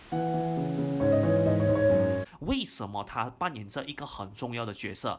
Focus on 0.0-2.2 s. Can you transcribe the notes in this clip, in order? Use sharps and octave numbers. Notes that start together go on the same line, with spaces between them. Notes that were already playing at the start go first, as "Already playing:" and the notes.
E3 F#5
E3
C#3
C#3
G#2 C#5
D#5
E3 C#5
G#2 D#5
C#5
G#2
C#5
F#2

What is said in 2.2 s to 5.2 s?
为什么它扮演着一个很重要的角色？